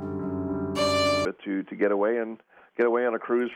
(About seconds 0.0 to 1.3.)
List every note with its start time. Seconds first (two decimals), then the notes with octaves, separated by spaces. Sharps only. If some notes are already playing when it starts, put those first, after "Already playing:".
Already playing: F#2 D3 G3
0.19 F#2
0.48 D3 G3
0.76 F#2 D5
1.05 D3 G3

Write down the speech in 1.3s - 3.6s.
it to to get away and get away on a cruise